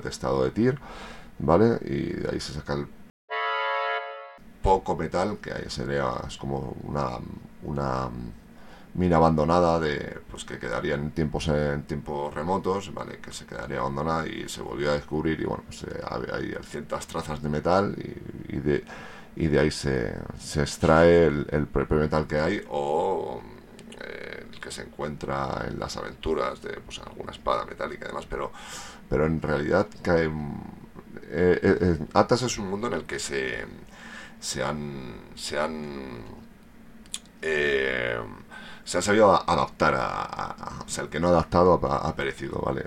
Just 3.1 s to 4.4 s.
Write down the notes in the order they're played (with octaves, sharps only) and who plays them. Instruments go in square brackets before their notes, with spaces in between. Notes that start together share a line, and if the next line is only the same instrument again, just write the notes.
[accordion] A4 C#5 D#5 F5 B5